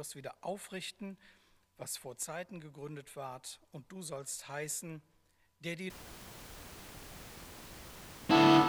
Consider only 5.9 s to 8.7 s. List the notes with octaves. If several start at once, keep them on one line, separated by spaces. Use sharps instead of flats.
D3 B3 D4 E4 A4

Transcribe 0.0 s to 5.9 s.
wirst wieder aufrichten, was vor Zeiten gegründet ward, und du sollst heißen, der die